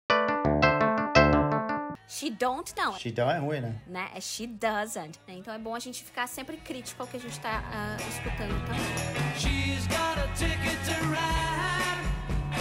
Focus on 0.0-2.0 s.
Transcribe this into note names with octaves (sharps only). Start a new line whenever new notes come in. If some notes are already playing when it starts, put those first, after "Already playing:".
A3 B4 D5
D4
D2
D3 C5 E5
A3
D4
D2 C5 E5
D3
A3
D4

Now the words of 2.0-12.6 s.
She don't, não. She don't é ruim, né? Né? É she doesn't. né? Então é bom a gente ficar sempre crítico ao que a gente tá ah, escutando também. She's got a ticket to ride.